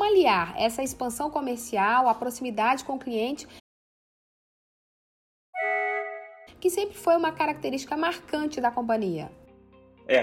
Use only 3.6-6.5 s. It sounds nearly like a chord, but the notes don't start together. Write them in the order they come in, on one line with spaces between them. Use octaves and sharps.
F#5 E5 G#4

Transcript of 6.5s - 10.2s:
que sempre foi uma característica marcante da companhia. É,